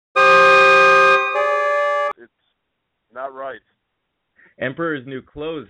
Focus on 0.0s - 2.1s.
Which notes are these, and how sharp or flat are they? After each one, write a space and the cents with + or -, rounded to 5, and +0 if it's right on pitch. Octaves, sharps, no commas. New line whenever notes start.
G4 +0 C5 +25 D#6 -15
G#4 +0 D5 -20